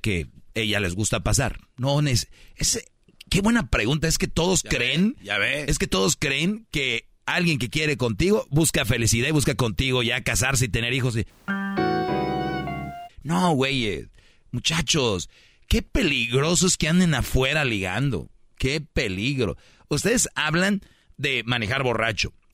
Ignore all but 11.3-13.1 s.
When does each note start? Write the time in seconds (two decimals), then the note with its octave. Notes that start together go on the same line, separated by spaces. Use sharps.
11.48 G3 F6 G6
11.78 E2 A2 E3 D4 F#4 F#5
12.08 C#2 D#3 G3 E4 G#4 B4
12.67 F5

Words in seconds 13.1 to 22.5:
No, güey, muchachos, Qué peligrosos que anden afuera ligando. Qué peligro. Ustedes hablan de manejar borracho.